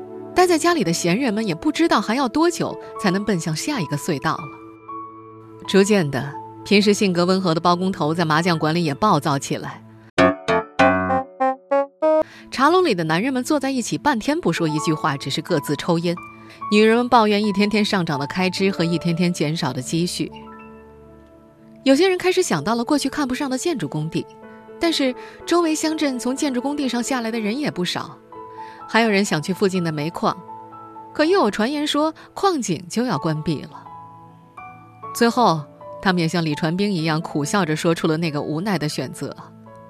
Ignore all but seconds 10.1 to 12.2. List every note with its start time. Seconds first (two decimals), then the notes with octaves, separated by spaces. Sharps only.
10.18 F#2 F3
10.48 F2 A3
10.79 F#2 C4
11.10 C4
11.41 C4
11.71 C#4
12.02 D#4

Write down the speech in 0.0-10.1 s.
待在家里的闲人们也不知道还要多久才能奔向下一个隧道了。逐渐的，平时性格温和的包工头在麻将馆里也暴躁起来。